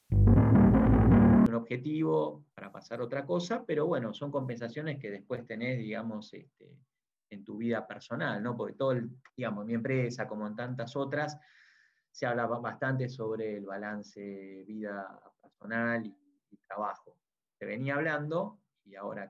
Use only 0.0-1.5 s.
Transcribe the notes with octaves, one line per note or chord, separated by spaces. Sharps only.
G1
A#3
A2 A3 C4
G3 A#3
A1
A3 C4
A1
A3 C4
A2 G3 A#3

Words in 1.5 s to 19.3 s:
un objetivo para pasar otra cosa, pero bueno, son compensaciones que después tenés, digamos, este, en tu vida personal, ¿no? Porque todo, el, digamos, en mi empresa, como en tantas otras, se habla bastante sobre el balance vida personal y, trabajo. Se venía hablando y ahora